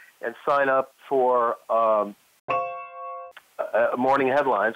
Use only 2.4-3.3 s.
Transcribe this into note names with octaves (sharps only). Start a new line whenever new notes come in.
C5 F5 C#6 E7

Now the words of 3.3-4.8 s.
uh, morning headlines.